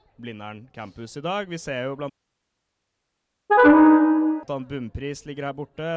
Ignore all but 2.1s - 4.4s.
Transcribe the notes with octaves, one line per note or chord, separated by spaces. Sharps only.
G#4
B4
D4
D#4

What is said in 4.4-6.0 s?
Bunnpris ligger her borte.